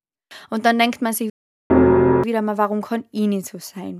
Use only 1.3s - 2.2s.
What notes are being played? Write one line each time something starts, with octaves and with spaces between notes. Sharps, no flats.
F1 F2 C3 F#3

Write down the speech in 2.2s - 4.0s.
wieder mal, warum kann ich nicht so sein?